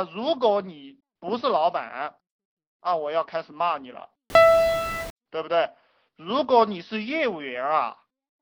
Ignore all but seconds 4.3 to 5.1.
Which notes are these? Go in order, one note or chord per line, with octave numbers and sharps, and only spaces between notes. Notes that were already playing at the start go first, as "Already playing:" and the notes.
E5